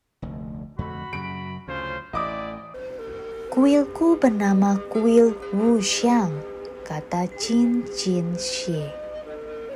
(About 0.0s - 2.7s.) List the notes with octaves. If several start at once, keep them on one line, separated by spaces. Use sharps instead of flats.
F1 D2
F2 D3 A3 F#4 B5
F#2 C#3 D7
D2 C#3 C#4 F4 C5
A1 A3 E4 D5 D#5 D6 D#6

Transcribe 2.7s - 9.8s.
Kuilku bernama kuil Wu Xiang, kata Jin Jin Xie.